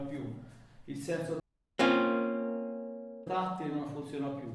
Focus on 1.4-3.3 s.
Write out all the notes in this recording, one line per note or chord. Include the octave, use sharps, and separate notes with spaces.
A#3 C4 C#4 F4